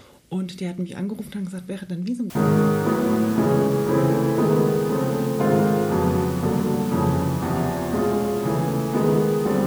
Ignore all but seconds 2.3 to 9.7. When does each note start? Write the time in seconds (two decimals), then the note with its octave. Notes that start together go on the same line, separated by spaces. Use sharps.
2.35 G#2 D#3 G#3 C#4
2.85 A2 F#3 B3 E4
3.35 C#3 E3 G#3 C#4
3.87 C#3 E3 A3 C4 E4
4.37 D#3 G#3 B3
4.89 C#3 F3 A3 C4
5.39 G#2 D#3 G#3 C4 F4
5.90 F2 C#3 F#3 B3
6.40 G2 D3 F#3 A#3
6.91 F2 C#3 E3
7.42 E2 C3 F3
7.92 B2 G#3 C#4 F4
8.43 C#3 E3 A3
8.93 D#3 G#3 B3
9.45 D3 G3 C4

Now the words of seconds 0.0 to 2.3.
Und die hat mich angerufen und gesagt, wäre dein Visum